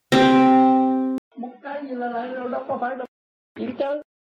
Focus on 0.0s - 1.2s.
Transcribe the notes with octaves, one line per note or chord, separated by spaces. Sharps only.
C4 G4